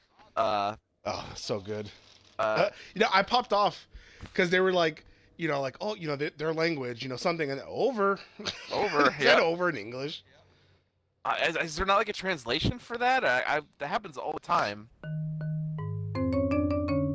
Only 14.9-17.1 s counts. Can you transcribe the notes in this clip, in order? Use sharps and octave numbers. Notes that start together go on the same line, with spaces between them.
D#3
D#3
G#2
F2 C4 C5
C#4 C#5
F2 D4 D5
D4 D5
D3 C#4 C#5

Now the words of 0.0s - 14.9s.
Uh, Oh, so good. uh, Uh, you know, I popped off because they were like, you know, like, oh, you know, their, their language, you know, something and over, Over, yeah. over in English. Uh, is, is there not like a translation for that? I, I that happens all the time.